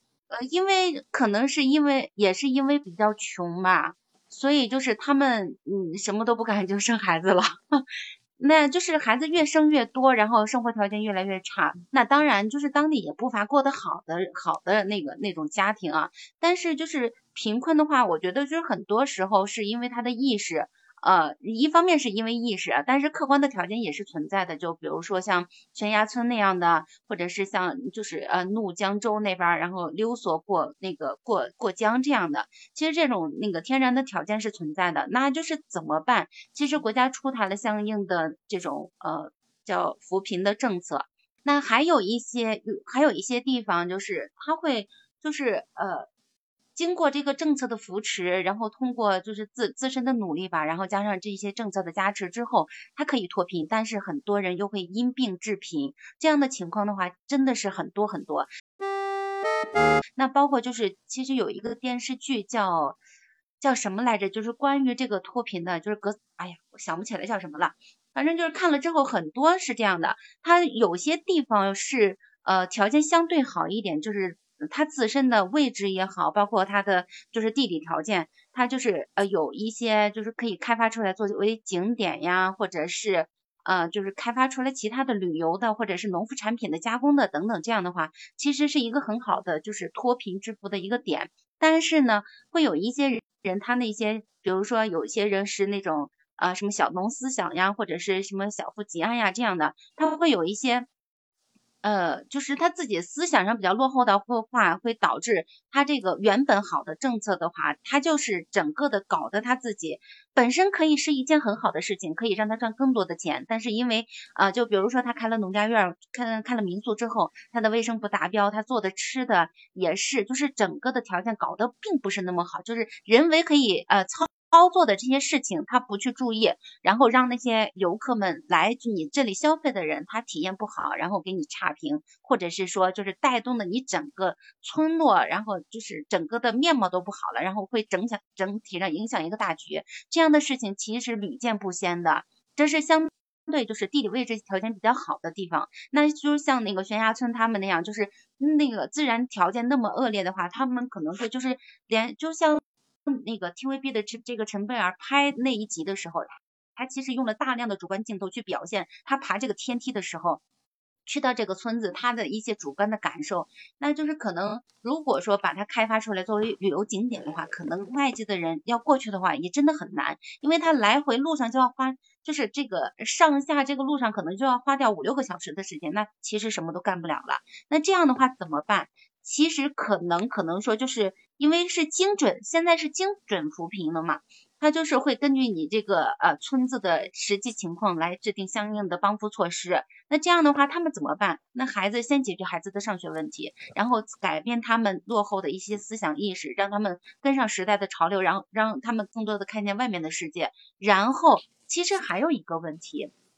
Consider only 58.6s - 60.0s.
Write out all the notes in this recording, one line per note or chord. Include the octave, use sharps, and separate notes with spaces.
G4
A4 D#5
D#2 G#4 F5